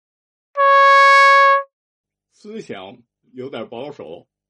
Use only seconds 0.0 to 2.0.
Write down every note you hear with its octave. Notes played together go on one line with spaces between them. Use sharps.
C#5